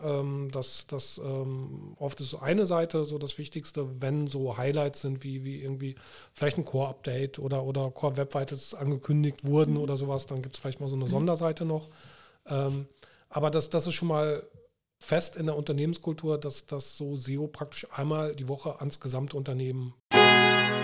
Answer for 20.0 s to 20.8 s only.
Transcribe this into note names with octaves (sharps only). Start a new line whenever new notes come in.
B2 G#3 B3 G#4